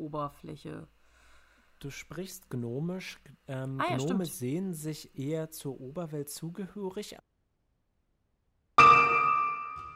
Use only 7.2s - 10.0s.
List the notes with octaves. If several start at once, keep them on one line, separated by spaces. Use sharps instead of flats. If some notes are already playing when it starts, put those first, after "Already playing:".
D6 D#6 D7 E7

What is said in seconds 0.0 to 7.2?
Oberfläche? Du sprichst gnomisch. Ähm, Ah ja, Gnome stimmt. sehen sich eher zur Oberwelt zugehörig,